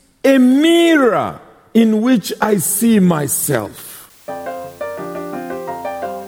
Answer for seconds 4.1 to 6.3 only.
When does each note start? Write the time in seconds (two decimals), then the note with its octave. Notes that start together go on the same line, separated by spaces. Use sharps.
4.28 F2 D5 G5
4.46 C5 F5
4.64 F2
4.81 A#4 D5
4.97 F3 D4 G4
5.15 D4 G4
5.33 F3 C4 F4
5.50 G4 C5
5.67 F2 F5 A#5
5.85 D5 G5
6.02 G3 C5 F5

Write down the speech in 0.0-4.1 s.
a mirror in which I see myself.